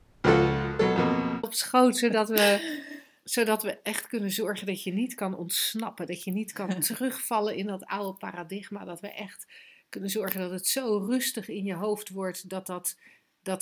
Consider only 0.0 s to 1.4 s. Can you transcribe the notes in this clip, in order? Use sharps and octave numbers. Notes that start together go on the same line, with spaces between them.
C#2 F3 F4 F#4 A4
B2 F#3 A4
F2 B2 A#3